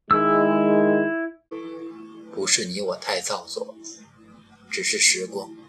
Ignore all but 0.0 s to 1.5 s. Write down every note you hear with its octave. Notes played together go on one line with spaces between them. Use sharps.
D#3 G#3 E4 E6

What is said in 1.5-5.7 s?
不是你我太造作，只是时光